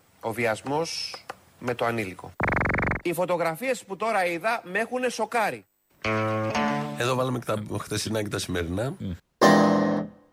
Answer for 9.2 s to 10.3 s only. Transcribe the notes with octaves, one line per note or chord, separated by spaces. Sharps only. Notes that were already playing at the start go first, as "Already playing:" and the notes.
A#1 E2 G#3 C4 D#4 D5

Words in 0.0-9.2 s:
ο βιασμός με το ανήλικο. Οι φωτογραφίες που τώρα είδα με έχουν σοκάρει. Εδώ βάλαμε και τα χθεσινά και τα σημερινά.